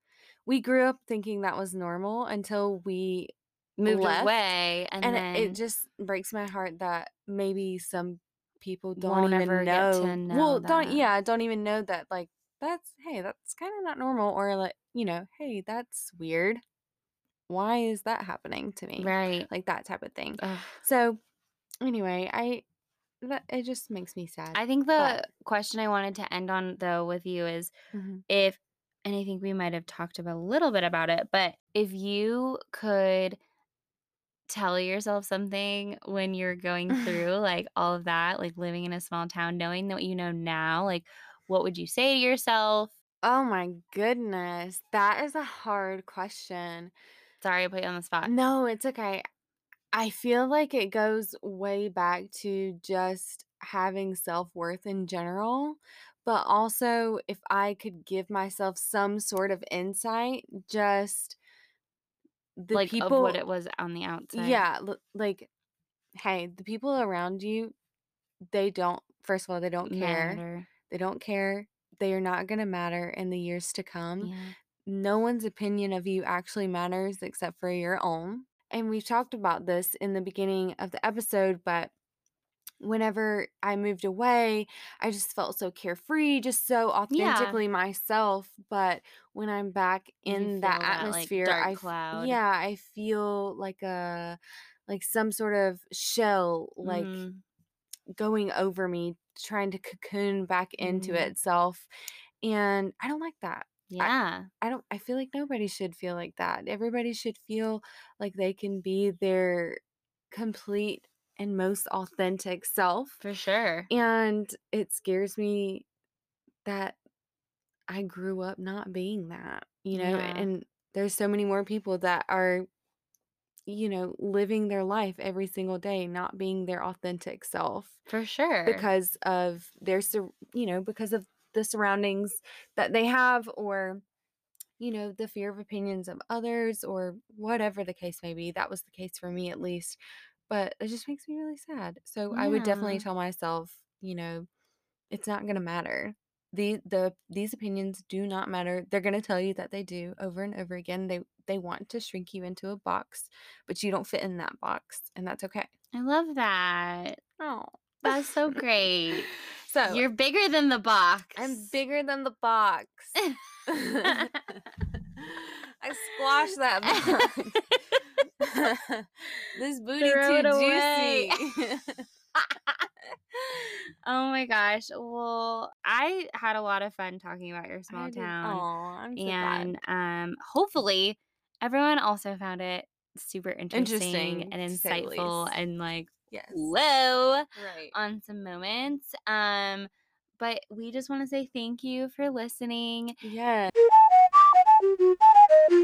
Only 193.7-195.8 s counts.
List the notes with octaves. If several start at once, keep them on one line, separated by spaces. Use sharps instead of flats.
A#4
A5
F#5
D6
F#5
A5
G4
F#4
A5
G#5
D#5
F4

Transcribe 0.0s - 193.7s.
we grew up thinking that was normal until we Moved left, away and, and, then it, it just breaks my heart that maybe some people don't even ever know, get to know well don't yeah don't even know that like that's hey that's kind of not normal or like you know hey that's weird why is that happening to me right. like that type of thing Ugh. so anyway i that it just makes me sad I think the But- question I wanted to end on though with you is Mhm. if and I think we might have talked about a little bit about it, but if you could tell yourself something when you're going through like all of that, like living in a small town, knowing what you know now, like what would you say to yourself? Oh my goodness that is a hard question Sorry I put you on the spot. No, it's okay. I feel like it goes way back to just having self worth in general. But also, if I could give myself some sort of insight, just the like people. of what it was on the outside. Yeah. l- Like, hey, the people around you, they don't, first of all, they don't care. Matter. They don't care. They are not going to matter in the years to come Yeah. no one's opinion of you actually matters except for your own. And we've talked about this in the beginning of the episode, but whenever I moved away, I just felt so carefree, just so authentically myself. But when I'm back in that that, like, atmosphere, dark I cloud. yeah, I feel like a like some sort of shell like Mhm. going over me, trying to cocoon back into Mhm. itself. And I don't like that. yeah. I don't I feel like nobody should feel like that. Everybody should feel like they can be their complete and most authentic self. for sure. And it scares me that I grew up not being that, you know, Yeah. and there's so many more people that are you know, living their life every single day not being their authentic self For sure. because of their sur- you know because of the surroundings that they have or you know the fear of opinions of others or whatever the case may be that was the case for me at least but it just makes me really sad. So i would definitely tell myself you know it's not going to matter the the these opinions do not matter they're going to tell you that they do over and over again they they want to shrink you into a box but you don't fit in that box and that's okay I love that. oh That's so great. so You're bigger than the box. I'm bigger than the box. I squashed that box. this booty Throw it too away. juicy. oh my gosh. Well, I had a lot of fun talking about your small town. Oh, I'm so and glad. um hopefully everyone also found it super interesting, Interesting, and to say the insightful and like Yes. whoa Right. on some moments. Um but we just want to say thank you for listening. Yes.